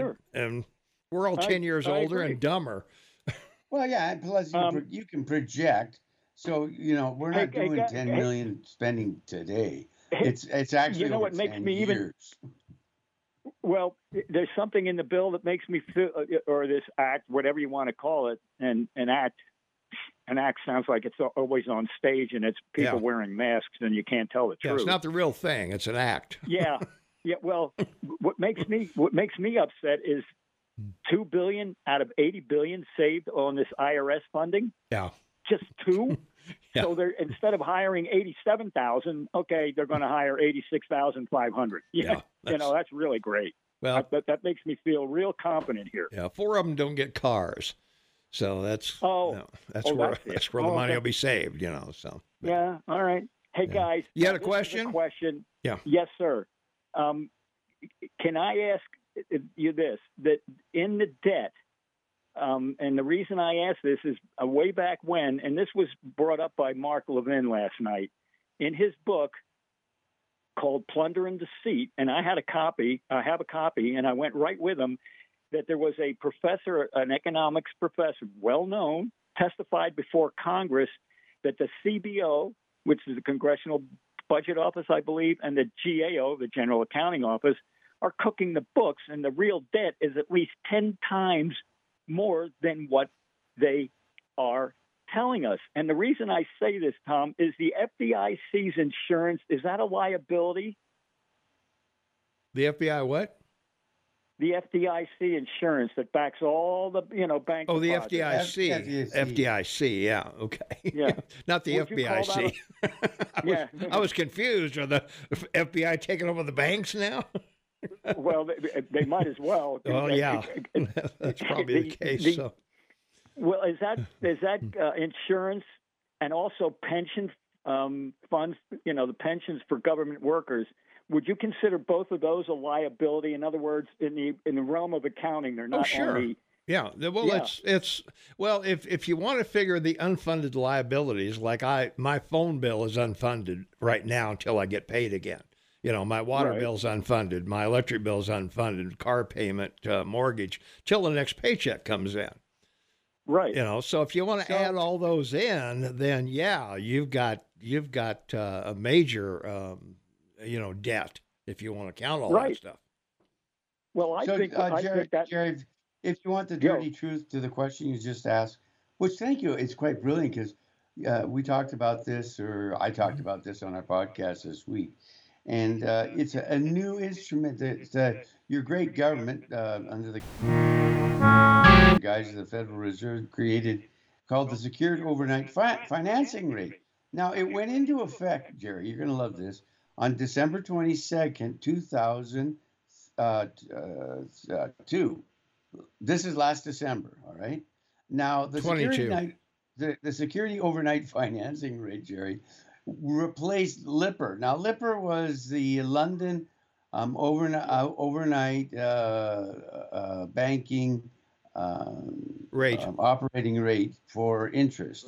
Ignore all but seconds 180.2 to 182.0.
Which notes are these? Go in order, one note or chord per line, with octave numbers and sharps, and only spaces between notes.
A#2 D#3
A2 C#4
B1 F3 F#3 G#3 G4 D6 G#6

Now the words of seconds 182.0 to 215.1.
guise of the Federal Reserve, created called the Secured Overnight fi- Financing Rate. Now, it went into effect, Jerry, you're going to love this, on December 22nd, 2002. Uh, uh, this is last December, all right? Now, the 22. security, night, the, the security overnight financing rate, Jerry, replaced LIBOR. Now, LIBOR was the London um, overnight, uh, overnight uh, uh, banking um, rate um, operating rate for interest.